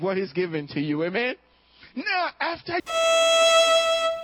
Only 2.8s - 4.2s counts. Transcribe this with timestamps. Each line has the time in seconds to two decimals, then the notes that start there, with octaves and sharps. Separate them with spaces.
2.91 E5